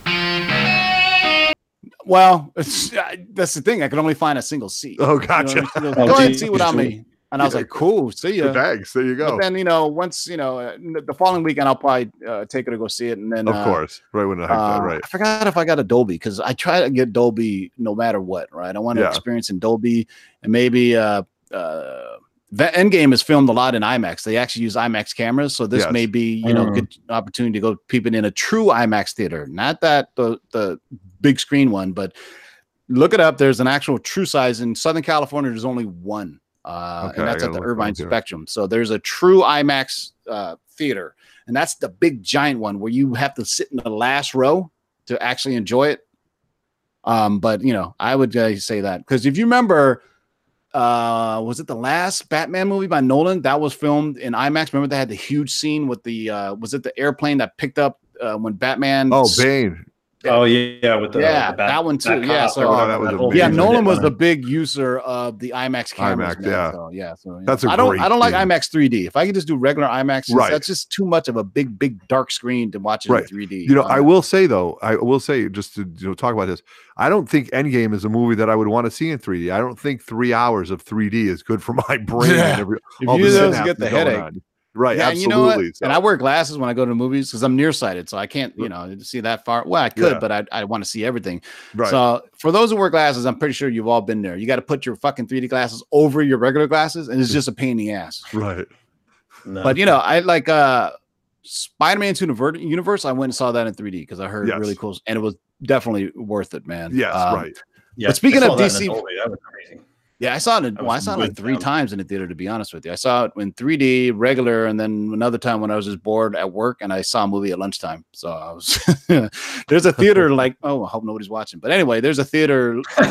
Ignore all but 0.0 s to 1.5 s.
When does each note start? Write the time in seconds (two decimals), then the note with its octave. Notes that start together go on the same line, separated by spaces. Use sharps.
0.07 F3
0.49 C#2
0.66 F#4
1.23 D#4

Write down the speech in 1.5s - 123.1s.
Well, it's, uh, that's the thing. I could only find a single seat. Oh, You know gotcha. what I mean? She goes, Oh, Go ahead and geez. see without me. And I was Yeah. like, cool, see ya. Thanks. There you go. But then you know, once you know, uh, the following weekend I'll probably uh, take her to go see it, and then of uh, course, right when the hype uh, right. I forgot if I got a Dolby because I try to get Dolby no matter what, right? I want to Yeah. experience in Dolby and maybe uh uh the Endgame is filmed a lot in IMAX. They actually use IMAX cameras, so this Yes. may be you know Mm. good opportunity to go peep it in a true IMAX theater, not that the the big screen one, but look it up. There's an actual true size in Southern California. There's only one, uh, Okay, and that's at the Irvine. Spectrum. So there's a true IMAX uh, theater, and that's the big giant one where you have to sit in the last row to actually enjoy it. Um, but you know, I would uh, say that because if you remember, uh, was it the last Batman movie by Nolan that was filmed in IMAX? Remember they had the huge scene with the uh, was it the airplane that picked up uh, when Batman? Oh, Bane. Oh yeah, with the Yeah, the back- that one too. back Yeah, so- or whatever, that was whole yeah, amazing. thing. Nolan was the big user of the IMAX cameras. IMAX, man. yeah. So, yeah. So yeah. That's a I don't. great I don't like scene. IMAX 3D. If I could just do regular IMAX, Right. that's just too much of a big, big dark screen to watch it Right. in 3D. You know, I Um, will say though, I will say just to you know talk about this. I don't think Endgame is a movie that I would want to see in 3D. I don't think three hours of 3D is good for my brain. Yeah. and every, If all you the do those, get the headache. on. Right, Yeah, and you know what? So- And I wear glasses when I go to movies because I'm nearsighted, so I can't, you know, see that far. Well, I could, Yeah. but I, I want to see everything. right. So for those who wear glasses, I'm pretty sure you've all been there. You got to put your fucking 3D glasses over your regular glasses, and it's just a pain in the ass. right. no. But you know, I like uh Spider-Man to the universe. I went and saw that in 3D because I heard Yes. really cool, and it was definitely worth it, man. Yes, Um, right. yeah, but speaking of DC the Dolby, that was crazy. Yeah, I saw it. In, That well, I saw it like three times in the theater. To be honest with you, I saw it in 3D, regular, and then another time when I was just bored at work, and I saw a movie at lunchtime. So I was there's a theater like oh, I hope nobody's watching. But anyway, there's a theater